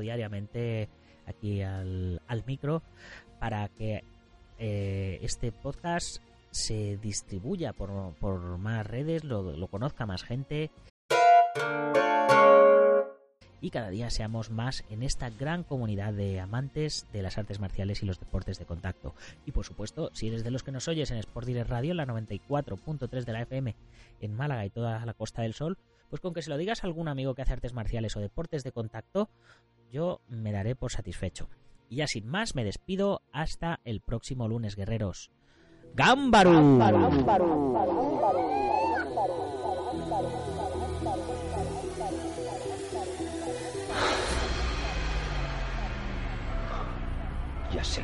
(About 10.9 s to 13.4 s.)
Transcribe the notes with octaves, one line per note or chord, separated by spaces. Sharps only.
A#4 B4 E5 F5
D3 A#3
A3 D4 F4 C#5
G#3 A#3 C#4 C#5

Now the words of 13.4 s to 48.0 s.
y cada día seamos más en esta gran comunidad de amantes de las artes marciales y los deportes de contacto. Y por supuesto, si eres de los que nos oyes en Sport Direct Radio, la 94.3 de la FM en Málaga y toda la Costa del Sol, pues con que se lo digas a algún amigo que hace artes marciales o deportes de contacto, yo me daré por satisfecho. Y ya sin más me despido hasta el próximo lunes, guerreros. ¡Gámbaru! clase